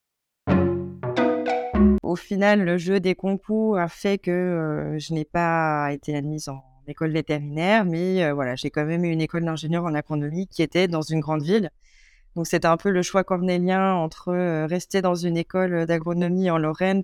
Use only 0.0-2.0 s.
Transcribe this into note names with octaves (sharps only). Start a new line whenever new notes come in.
F#2 C#3 F#3 C#4 F4
B2
B3 D#4 B4 E5 F5
B4 E5 F#5
C#2 G#3 F#4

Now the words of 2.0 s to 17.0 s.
Au final, le jeu des concours a fait que je n'ai pas été admise en école vétérinaire, mais voilà, j'ai quand même eu une école d'ingénieur en agronomie qui était dans une grande ville. Donc c'était un peu le choix cornélien entre rester dans une école d'agronomie en Lorraine,